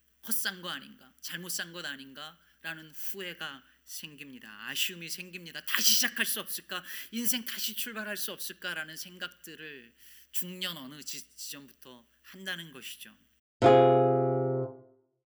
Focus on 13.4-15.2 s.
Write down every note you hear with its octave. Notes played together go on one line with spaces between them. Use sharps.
C3 F4 G#4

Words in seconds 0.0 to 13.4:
헛산 거 아닌가? 잘못 산 것 아닌가? 라는 후회가 생깁니다. 아쉬움이 생깁니다. 다시 시작할 수 없을까? 인생 다시 출발할 수 없을까라는 생각들을 중년 어느 지점부터 한다는 것이죠.